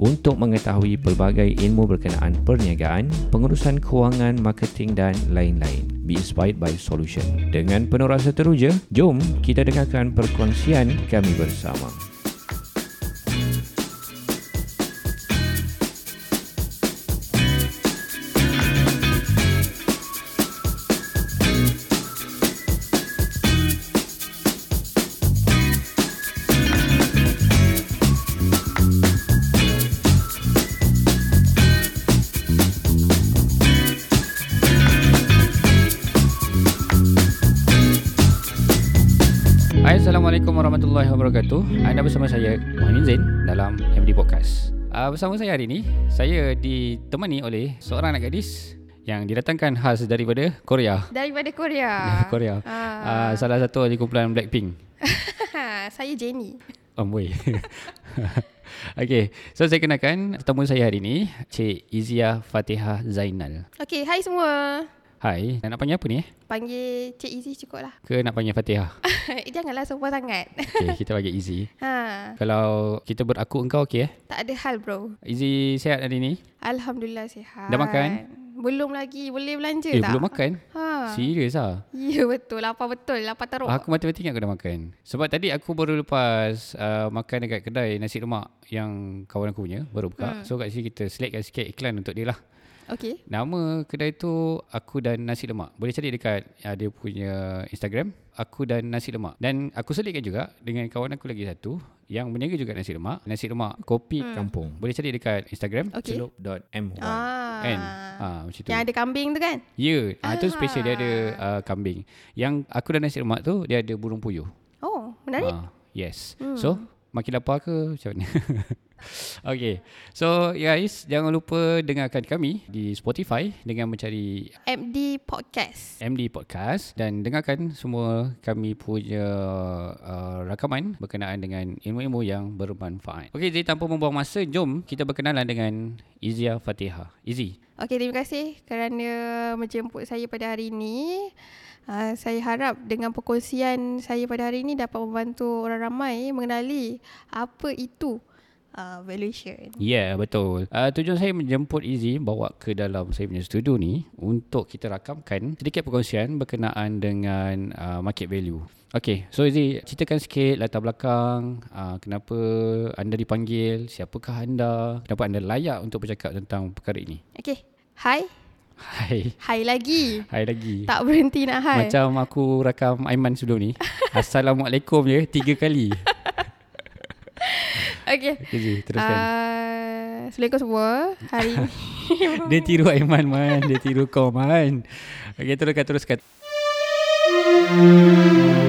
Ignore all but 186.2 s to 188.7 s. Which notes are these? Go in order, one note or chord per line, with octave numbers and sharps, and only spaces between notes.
D5
D#5
F4
F3
E4
C3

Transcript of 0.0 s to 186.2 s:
untuk mengetahui pelbagai ilmu berkenaan perniagaan, pengurusan kewangan, marketing dan lain-lain. Be inspired by solution. Dengan penuh rasa teruja, jom kita dengarkan perkongsian kami bersama. Hai, Assalamualaikum warahmatullahi wabarakatuh. Anda bersama saya Muhammad Zain dalam MD Podcast. Uh, bersama saya hari ini, saya ditemani oleh seorang anak gadis yang didatangkan khas daripada Korea. Daripada Korea. Korea. Uh, Ah. salah satu ahli kumpulan Blackpink. saya Jenny. Oh, boy. okay, so saya kenalkan tetamu saya hari ini, Cik Izia Fatihah Zainal. Okay, hai semua. Hai, nak panggil apa ni eh? Panggil Cik Izzy cukup lah. Ke nak panggil Fatihah? Janganlah sopan sangat. Okay, kita bagi Izzy. ha, Kalau kita beraku engkau okey eh? tak ada hal bro. Izzy sihat hari ni? Alhamdulillah sihat. Dah makan? Belum lagi. Boleh belanja Eh, tak? belum makan? Ha. Serius ah? Ya betul. Lapar betul. Lapar teruk. Aku mati-mati ingat aku dah makan. Sebab tadi aku baru lepas uh, makan dekat kedai nasi lemak yang kawan aku punya baru buka. Hmm. So kat sini kita selectkan sikit iklan untuk dia lah. Okay. Nama kedai tu Aku dan Nasi Lemak. Boleh cari dekat uh, dia punya Instagram Aku dan Nasi Lemak. Dan aku selitkan juga dengan kawan aku lagi satu yang berniaga juga nasi lemak. Nasi lemak kopi hmm. kampung. Boleh cari dekat Instagram Okay. celup.my. Ah. Kan? Ah, macam tu. Yang ada kambing tu kan? Ya, yeah. ah. itu Ah. special dia ada uh, kambing. Yang aku dan nasi lemak tu dia ada burung puyuh. Oh, menarik. Ah, yes. Hmm. So, makin lapar ke macam mana? okay. So, guys, jangan lupa dengarkan kami di Spotify dengan mencari MD Podcast. MD Podcast dan dengarkan semua kami punya uh, rakaman berkenaan dengan ilmu-ilmu yang bermanfaat. Okey, jadi tanpa membuang masa, jom kita berkenalan dengan Izia Fatihah. Izzy. Okey, terima kasih kerana menjemput saya pada hari ini. Uh, saya harap dengan perkongsian saya pada hari ini dapat membantu orang ramai mengenali apa itu uh, valuation. Yeah, betul. Uh, tujuan saya menjemput Izzy bawa ke dalam saya punya studio ni untuk kita rakamkan sedikit perkongsian berkenaan dengan uh, market value. Okay, so Izzy, ceritakan sikit latar belakang, uh, kenapa anda dipanggil, siapakah anda, kenapa anda layak untuk bercakap tentang perkara ini. Okey. Hai. Hai. Hai lagi. Hai lagi. Tak berhenti nak hai. Macam aku rakam Aiman sebelum ni. Assalamualaikum je tiga kali. Okey. Okay, Izzy, teruskan. Uh, Assalamualaikum semua. Hari ini. Dia tiru Aiman man. Dia tiru kau man. Okay, teruskan, teruskan.